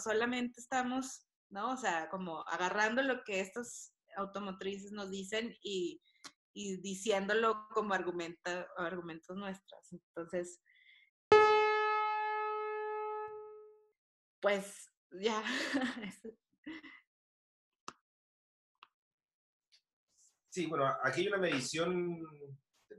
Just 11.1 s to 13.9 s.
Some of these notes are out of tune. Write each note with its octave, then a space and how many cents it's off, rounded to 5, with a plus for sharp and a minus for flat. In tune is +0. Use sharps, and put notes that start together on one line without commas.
G#4 +45